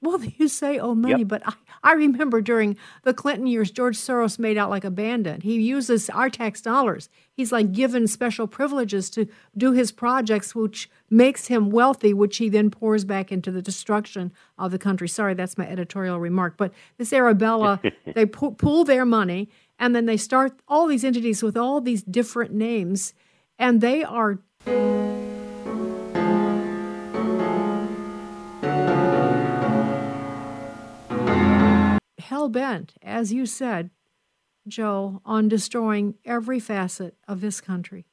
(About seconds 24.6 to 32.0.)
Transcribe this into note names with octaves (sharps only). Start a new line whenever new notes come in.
G#3 B3
F#3 A3
F3 G#3
F#3 A3
F3 G#3
D3 F#3
C#3 F3
B2 D3
A2 C#3
G#2 B2
F2 G#2
F#2
F2 G#2